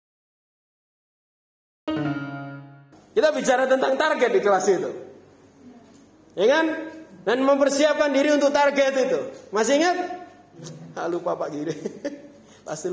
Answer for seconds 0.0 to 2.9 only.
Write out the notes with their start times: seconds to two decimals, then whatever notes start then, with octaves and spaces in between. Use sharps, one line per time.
1.88 D#4
1.96 D3
2.05 C#3